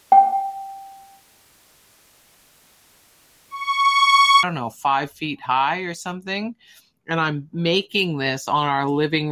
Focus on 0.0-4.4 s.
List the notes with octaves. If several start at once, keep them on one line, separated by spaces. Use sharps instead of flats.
G5
C#6